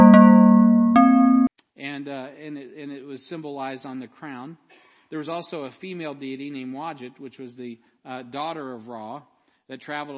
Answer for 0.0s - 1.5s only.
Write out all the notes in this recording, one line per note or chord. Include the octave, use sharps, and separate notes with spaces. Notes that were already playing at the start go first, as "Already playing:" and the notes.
Already playing: G3 A#3
A#3
C4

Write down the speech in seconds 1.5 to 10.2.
and uh, and it, and it was symbolized on the crown. There was also a female deity named Wadjet, which was the uh, daughter of Ra, that traveled